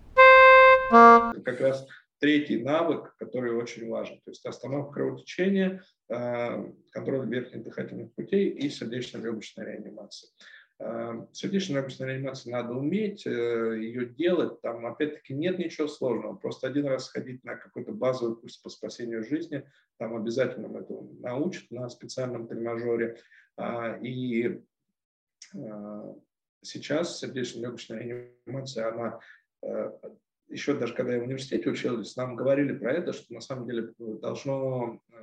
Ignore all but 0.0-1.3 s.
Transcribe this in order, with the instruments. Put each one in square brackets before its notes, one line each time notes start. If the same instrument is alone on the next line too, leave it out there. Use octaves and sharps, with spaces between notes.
[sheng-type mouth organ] C5
A#3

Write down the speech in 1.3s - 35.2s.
Это как раз третий навык, который очень важен. То есть остановка кровотечения, э, контроль верхних дыхательных путей и сердечно-легочная реанимация. Эм, сердечно-легочная реанимация надо уметь, э, ее делать, там опять-таки нет ничего сложного, просто один раз сходить на какой-то базовый курс по спасению жизни, там обязательно это научат на специальном тренажере, а, и а, сейчас сердечно-легочная реанимация, она еще даже когда я в университете учился, нам говорили про это, что на самом деле должно